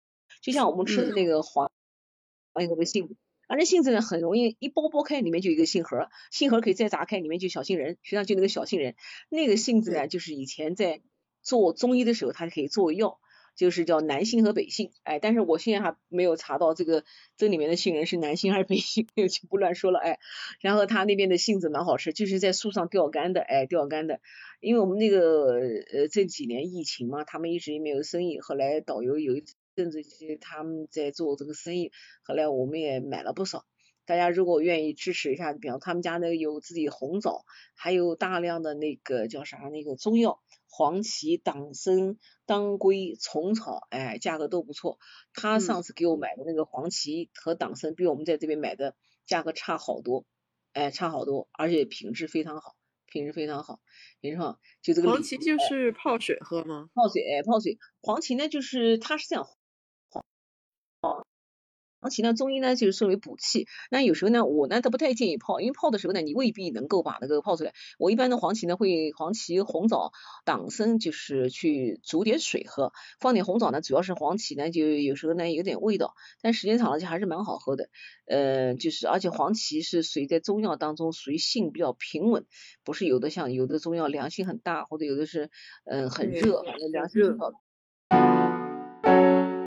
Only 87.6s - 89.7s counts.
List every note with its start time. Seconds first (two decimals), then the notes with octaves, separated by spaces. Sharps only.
88.11 D3 F3 B3 F#4
89.04 F#3 C#4 F#4 A4